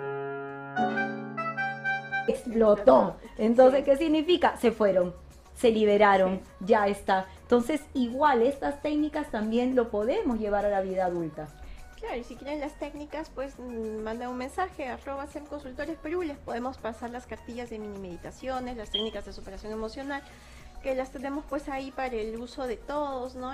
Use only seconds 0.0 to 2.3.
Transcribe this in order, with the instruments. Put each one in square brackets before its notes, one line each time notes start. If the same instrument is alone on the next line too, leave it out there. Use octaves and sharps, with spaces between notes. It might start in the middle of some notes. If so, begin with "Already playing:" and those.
Already playing: [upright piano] C#3
[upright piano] A3 C#4 G4 [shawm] F#5
[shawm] G5
E5
G5
G5
G5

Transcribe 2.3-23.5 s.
explotó. Entonces, ¿qué significa? Se fueron se liberaron, ya está. Entonces, igual, estas técnicas también lo podemos llevar a la vida adulta. Y si quieren las técnicas, pues mm, manda un mensaje, arroba Consultores les podemos pasar las cartillas de mini meditaciones, las técnicas de superación emocional, que las tenemos pues ahí para el uso de todos, ¿no?